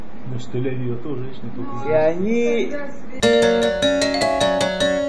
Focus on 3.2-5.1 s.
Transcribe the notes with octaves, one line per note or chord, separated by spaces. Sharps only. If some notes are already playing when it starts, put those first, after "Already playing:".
A#3 D5
D5
F#3 C#5
F#3 D5
C#4 D5
F#3 D#5
F5
C#4 E5
F#3 D5
F#3 C#5
C#4 D5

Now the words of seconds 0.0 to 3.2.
Значит, тель тоже есть не только И они